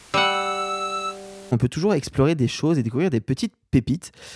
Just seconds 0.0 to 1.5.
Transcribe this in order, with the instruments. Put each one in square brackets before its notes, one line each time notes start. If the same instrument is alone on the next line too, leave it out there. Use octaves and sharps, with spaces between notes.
[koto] G3 F#5 [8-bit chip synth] E6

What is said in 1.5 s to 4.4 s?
on peut toujours explorer des choses et découvrir des petites pépites.